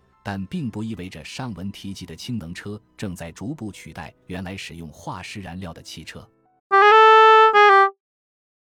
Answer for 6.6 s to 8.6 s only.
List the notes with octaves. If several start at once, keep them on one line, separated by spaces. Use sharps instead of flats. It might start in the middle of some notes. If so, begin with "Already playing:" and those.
G4
G#4
A4
G#4
G4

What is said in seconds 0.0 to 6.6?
但并不意味着上文提及的氢能车正在逐步取代原来使用化石燃料的汽车。